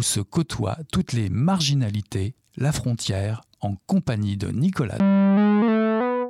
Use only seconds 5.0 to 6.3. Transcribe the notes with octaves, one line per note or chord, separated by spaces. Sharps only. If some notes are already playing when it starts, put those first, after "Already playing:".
Already playing: G3
G#3
A#3
A3
B3